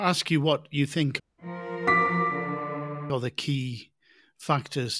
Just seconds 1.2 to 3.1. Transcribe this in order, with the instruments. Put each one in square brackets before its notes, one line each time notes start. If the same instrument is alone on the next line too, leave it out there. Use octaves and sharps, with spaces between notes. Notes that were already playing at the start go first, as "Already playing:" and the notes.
[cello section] F3 A#4
[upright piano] D6 B6
[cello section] D3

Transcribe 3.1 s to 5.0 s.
are the key factors